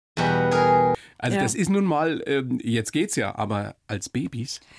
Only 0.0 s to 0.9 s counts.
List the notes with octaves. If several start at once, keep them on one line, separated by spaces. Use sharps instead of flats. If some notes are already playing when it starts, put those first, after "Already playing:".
E2 B2 G3 F#4
G#4 A#4